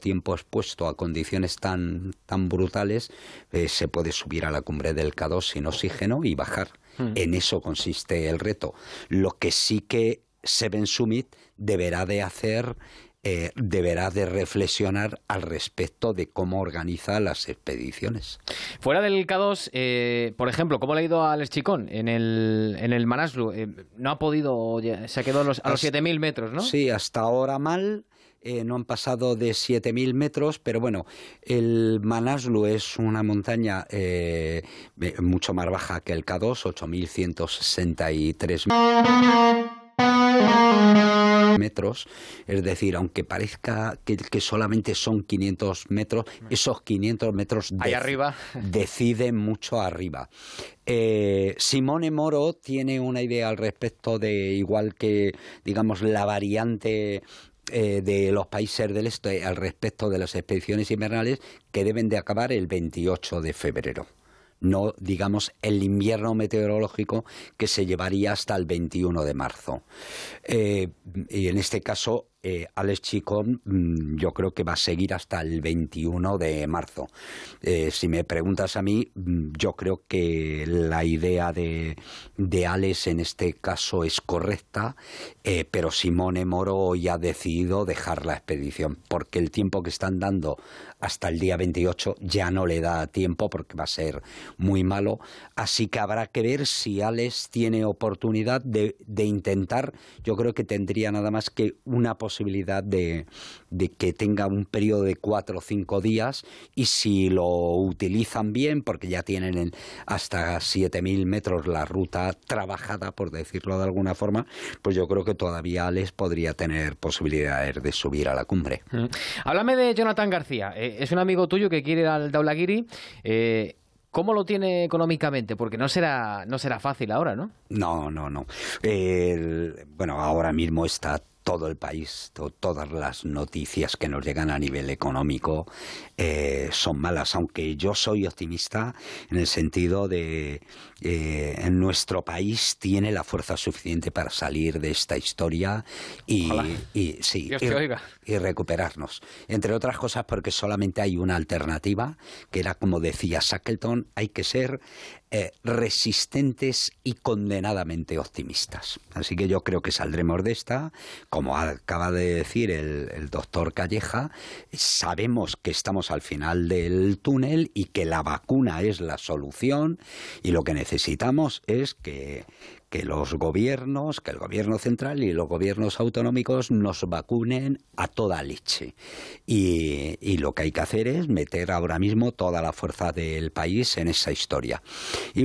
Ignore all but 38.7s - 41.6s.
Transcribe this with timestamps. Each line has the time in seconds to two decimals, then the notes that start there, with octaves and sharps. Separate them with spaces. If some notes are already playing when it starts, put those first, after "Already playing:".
Already playing: A#3
39.05 B3
39.22 B3
39.28 A#3
39.99 B3
40.40 G#3
40.48 A#3
40.71 G#3
40.95 G#3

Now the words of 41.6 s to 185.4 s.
metros, es decir, aunque parezca que, solamente son 500 metros, esos 500 metros Ahí arriba. deciden mucho arriba. Eh, Simone Moro tiene una idea al respecto de igual que digamos la variante eh, de los países del este al respecto de las expediciones invernales que deben de acabar el 28 de febrero no digamos el invierno meteorológico que se llevaría hasta el 21 de marzo. Eh, y en este caso eh, Alex Chicón mm, yo creo que va a seguir hasta el 21 de marzo. Eh, si me preguntas a mí, mm, yo creo que la idea de, de Alex en este caso es correcta, eh, pero Simone Moro ya ha decidido dejar la expedición, porque el tiempo que están dando hasta el día 28 ya no le da tiempo porque va a ser muy malo, así que habrá que ver si Alex tiene oportunidad de, de intentar, yo creo que tendría nada más que una posibilidad posibilidad de, que tenga un periodo de cuatro o cinco días y si lo utilizan bien, porque ya tienen en hasta 7.000 metros la ruta trabajada, por decirlo de alguna forma, pues yo creo que todavía les podría tener posibilidades de subir a la cumbre. Mm. Háblame de Jonathan García. Eh, es un amigo tuyo que quiere ir al Daulagiri. Eh, ¿Cómo lo tiene económicamente? Porque no será, no será fácil ahora, ¿no? No, no, no. bueno, ahora mismo está todo el país, todas las noticias que nos llegan a nivel económico eh, son malas, aunque yo soy optimista en el sentido de eh, en nuestro país tiene la fuerza suficiente para salir de esta historia y, y sí, y, recuperarnos. Entre otras cosas porque solamente hay una alternativa, que era como decía Shackleton, hay que ser eh, resistentes y condenadamente optimistas. Así que yo creo que saldremos de esta. Como acaba de decir el, el doctor Calleja, sabemos que estamos al final del túnel y que la vacuna es la solución y lo que necesitamos es que, que los gobiernos, que el gobierno central y los gobiernos autonómicos nos vacunen a toda leche. Y, y, lo que hay que hacer es meter ahora mismo toda la fuerza del país en esa historia. Y